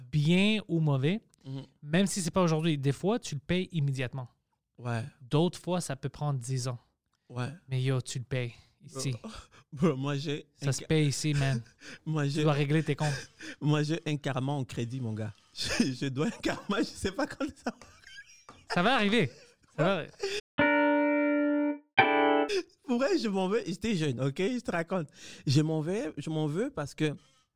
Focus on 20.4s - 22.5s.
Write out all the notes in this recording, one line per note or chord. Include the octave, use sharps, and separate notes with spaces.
D4 A#4
D4 E4 G#4 A4 G5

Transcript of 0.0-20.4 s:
Bien ou mauvais, Mhm. même si c'est pas aujourd'hui. Des fois, tu le payes immédiatement. Ouais. D'autres fois, ça peut prendre 10 ans. Ouais. Mais yo, tu le payes ici. Bro, moi, j'ai. Ça se paye ici, man. Moi, Tu j'ai. dois régler tes comptes. Moi, j'ai un karma en crédit, mon gars. Je, je dois un karma, je sais pas quand ça. Ça va arriver. Ça va-